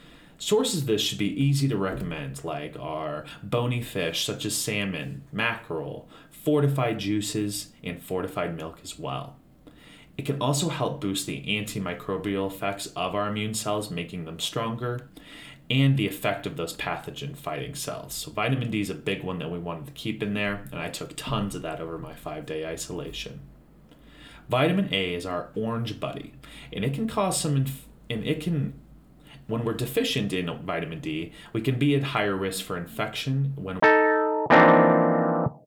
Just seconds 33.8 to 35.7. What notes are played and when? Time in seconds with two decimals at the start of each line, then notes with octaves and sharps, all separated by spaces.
33.82 D#4 A4
34.50 E3 F3 A#3 C4 D4 D#4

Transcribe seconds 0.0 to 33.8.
Sources of this should be easy to recommend, like our bony fish such as salmon, mackerel, fortified juices, and fortified milk as well. It can also help boost the antimicrobial effects of our immune cells, making them stronger, and the effect of those pathogen fighting cells. So, vitamin D is a big one that we wanted to keep in there, and I took tons of that over my five day isolation. Vitamin A is our orange buddy, and it can cause some, inf- and it can when we're deficient in vitamin D, we can be at higher risk for infection when